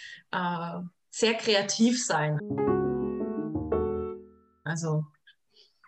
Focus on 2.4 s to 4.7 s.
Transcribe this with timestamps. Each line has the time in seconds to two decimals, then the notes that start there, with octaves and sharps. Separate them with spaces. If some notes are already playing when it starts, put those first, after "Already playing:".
Already playing: G#3
2.50 C#3
2.58 G#4
2.67 C#2 F#4
2.84 B3
3.02 G#3
3.20 A3
3.37 D#3
3.55 D#2
3.72 E1 F#4 A4